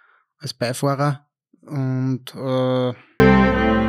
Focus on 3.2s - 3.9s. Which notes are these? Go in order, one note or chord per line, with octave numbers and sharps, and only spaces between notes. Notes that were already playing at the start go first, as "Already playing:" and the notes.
Already playing: C2 C3 G3 C4 A4
A2 G3 C4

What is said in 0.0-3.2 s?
als Beifahrer und äh,